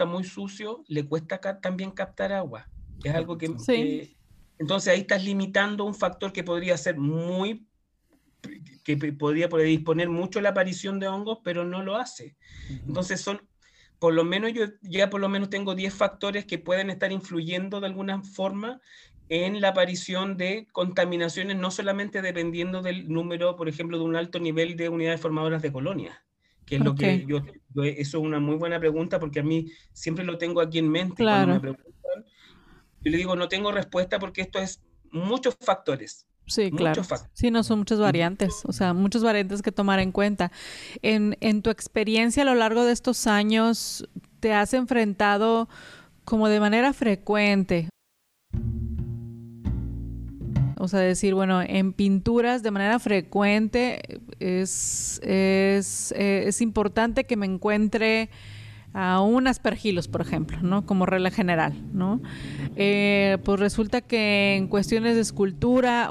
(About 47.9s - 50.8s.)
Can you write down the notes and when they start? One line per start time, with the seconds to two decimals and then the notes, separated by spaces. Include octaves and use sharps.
48.53 D1 A#2
48.98 A#2
49.65 A#1 C#4
50.41 C#2 A#2
50.56 C#3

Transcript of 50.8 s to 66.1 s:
o sea, decir, bueno, en pinturas de manera frecuente es, es, eh, es importante que me encuentre a un aspergilos, por ejemplo, ¿no? Como regla general, ¿no? Eh, pues resulta que en cuestiones de escultura